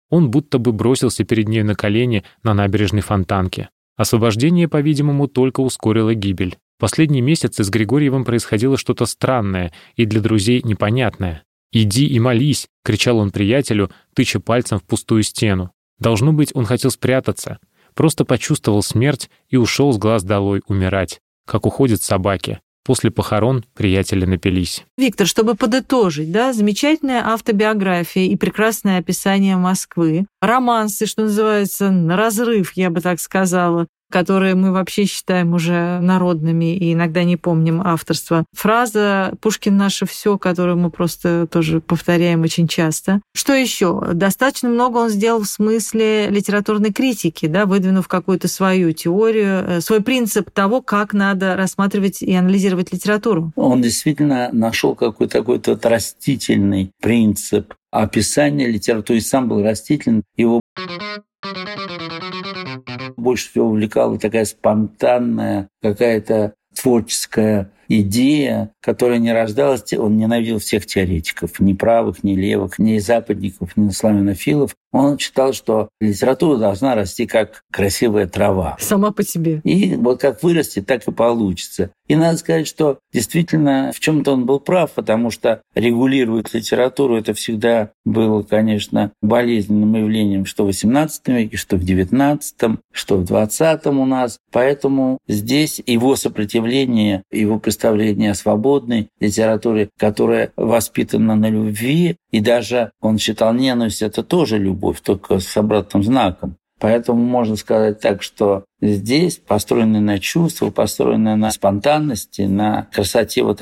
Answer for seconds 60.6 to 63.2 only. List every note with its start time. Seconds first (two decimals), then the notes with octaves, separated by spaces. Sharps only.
60.78 F#3
60.89 F3
61.01 G#3
61.44 G3
61.56 F#3
61.67 G#3
61.78 G3
61.89 F3
62.00 E3
62.11 E3
62.22 F#3
62.33 F#3
62.45 G3
62.55 F#3
62.67 C3
62.88 B2
63.00 C3